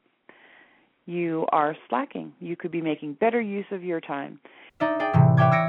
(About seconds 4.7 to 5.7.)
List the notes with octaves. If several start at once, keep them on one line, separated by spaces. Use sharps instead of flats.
D#4 D5 E5
G#4 D5 G5
A2 C3 E3
B4 C#5 E5 G5 D6 G#6
E6 G#6 A#6 C#7 D7